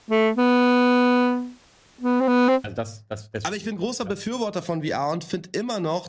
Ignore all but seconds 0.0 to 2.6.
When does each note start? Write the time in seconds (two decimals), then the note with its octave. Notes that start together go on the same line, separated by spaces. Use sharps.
0.11 A3
0.37 B3
2.01 B3
2.21 C4
2.28 B3
2.48 C4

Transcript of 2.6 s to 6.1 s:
Also das, das, das aber ich bin großer Befürworter von VR und finde immer noch,